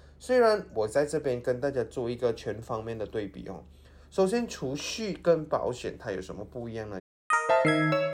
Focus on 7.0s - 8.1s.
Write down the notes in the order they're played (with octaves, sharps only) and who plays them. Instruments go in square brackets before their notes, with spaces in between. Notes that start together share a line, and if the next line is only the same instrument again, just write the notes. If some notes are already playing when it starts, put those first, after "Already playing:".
[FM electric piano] A#4 D#5
[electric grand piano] C5 E5 A5
[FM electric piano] D#3 E5 G#6 [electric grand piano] C7
[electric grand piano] C#5 [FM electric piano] E6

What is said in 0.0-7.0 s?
虽然我在这边跟大家做一个全方面的对比哦。首先，储蓄跟保险它有什么不一样呢？